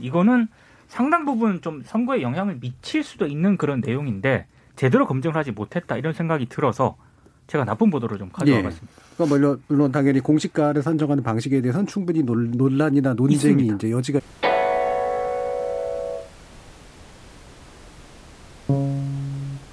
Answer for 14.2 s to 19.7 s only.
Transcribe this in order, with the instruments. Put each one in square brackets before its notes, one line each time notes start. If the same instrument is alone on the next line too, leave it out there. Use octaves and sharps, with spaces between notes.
[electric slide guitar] A4 B4 C#5 E5 F#5
[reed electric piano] C#3